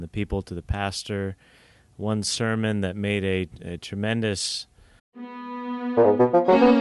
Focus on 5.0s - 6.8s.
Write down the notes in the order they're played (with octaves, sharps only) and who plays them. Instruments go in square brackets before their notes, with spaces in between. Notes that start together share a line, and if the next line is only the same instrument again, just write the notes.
[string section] B3
[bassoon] A#2
G#2
B2
F3
[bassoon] F#3 [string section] A#3 C#4
[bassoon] B3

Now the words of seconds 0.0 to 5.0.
the people to the pastor one sermon that made a, a tremendous